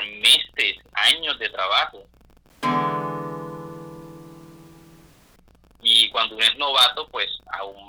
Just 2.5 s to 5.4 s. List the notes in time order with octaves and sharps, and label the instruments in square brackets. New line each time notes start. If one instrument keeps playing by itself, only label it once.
[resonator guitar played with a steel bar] D3 E3 G#3 B3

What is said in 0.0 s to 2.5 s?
meses, años de trabajo.